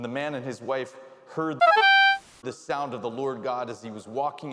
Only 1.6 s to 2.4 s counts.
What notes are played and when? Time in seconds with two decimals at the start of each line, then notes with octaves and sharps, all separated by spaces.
1.61 F5
1.66 E5
1.71 G#5
1.77 A4
1.82 G5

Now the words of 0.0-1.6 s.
the man and his wife heard